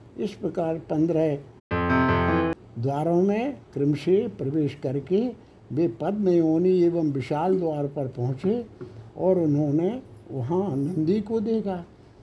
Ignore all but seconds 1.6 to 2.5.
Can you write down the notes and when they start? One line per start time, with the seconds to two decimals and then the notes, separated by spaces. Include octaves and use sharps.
1.71 F2
1.90 C3
2.08 F2
2.28 E3